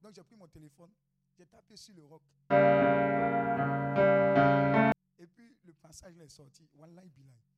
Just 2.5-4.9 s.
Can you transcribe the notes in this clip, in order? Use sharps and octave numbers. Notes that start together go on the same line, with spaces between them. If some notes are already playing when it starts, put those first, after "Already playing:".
Already playing: C#3 G3 A#3
C#3
A#3
C#3
G3
C#3
A3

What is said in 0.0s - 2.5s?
Donc j'ai pris mon téléphone, j'ai tapé sur le roc.